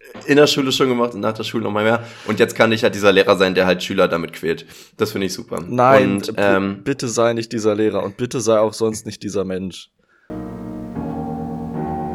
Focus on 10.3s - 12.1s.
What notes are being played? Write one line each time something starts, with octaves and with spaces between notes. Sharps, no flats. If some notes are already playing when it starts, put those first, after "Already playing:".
Already playing: B1 A#2 A#3 D#4
E1 D#2 D#3 A#3 C#4
E1 D#2 D#3 F#3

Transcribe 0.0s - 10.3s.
in der Schule schon gemacht und nach der Schule nochmal mehr. Und jetzt kann ich halt dieser Lehrer sein, der halt Schüler damit quält. Das finde ich super. Nein, und, ähm, bitte sei nicht dieser Lehrer und bitte sei auch sonst nicht dieser Mensch.